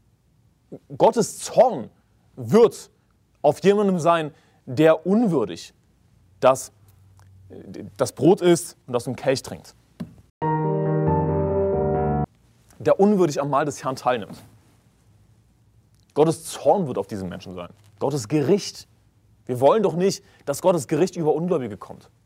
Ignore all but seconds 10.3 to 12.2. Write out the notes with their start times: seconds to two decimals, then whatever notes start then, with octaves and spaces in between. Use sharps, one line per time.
10.42 D#3 A#5
10.64 G3
10.86 D#3
11.07 F2 A5
11.28 G3
11.50 G3
11.72 D2 A#4
11.94 D2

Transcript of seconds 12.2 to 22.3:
der unwürdig am Mahl des Herrn teilnimmt. Gottes Zorn wird auf diesen Menschen sein. Gottes Gericht. Wir wollen doch nicht, dass Gottes Gericht über Ungläubige kommt.